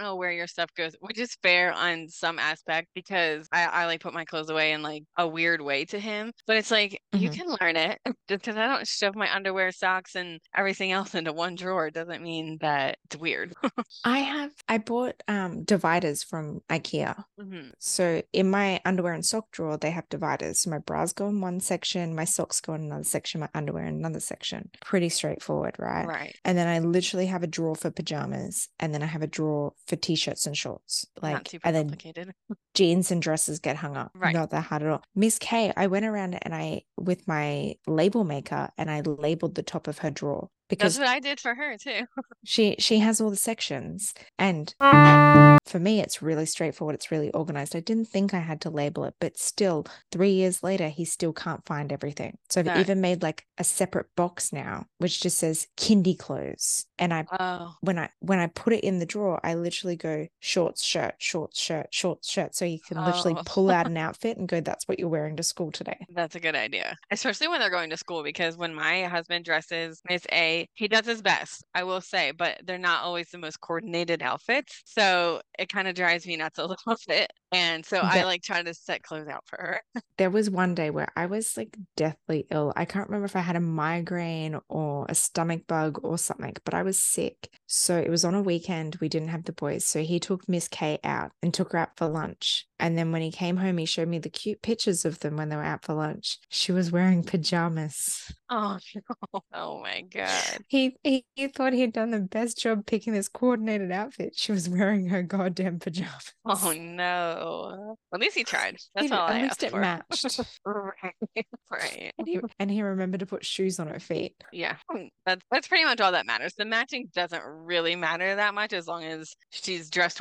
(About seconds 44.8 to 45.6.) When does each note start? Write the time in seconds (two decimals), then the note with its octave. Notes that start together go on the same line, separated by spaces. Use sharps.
44.82 C#4
44.92 D3 D4
45.34 D3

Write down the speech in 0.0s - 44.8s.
know where your stuff goes, which is fair on some aspect because I, I like put my clothes away in like a weird way to him. But it's like you Mhm. can learn it. Just because I don't shove my underwear, socks, and everything else into one drawer doesn't mean that it's weird. I have I bought um dividers from IKEA. Mhm. So in my underwear and sock drawer, they have dividers. So my bras go in one section, my socks go in another section, my underwear in another section. Pretty straightforward, right? Right. And then I literally have a drawer for pajamas, and then I have a drawer for t-shirts and shorts. Like, and then jeans and dresses get hung up. Right. Not that hard at all. Miss K, I went around and I with my label maker and I labeled the top of her drawer That's what I did for her too. she she has all the sections. And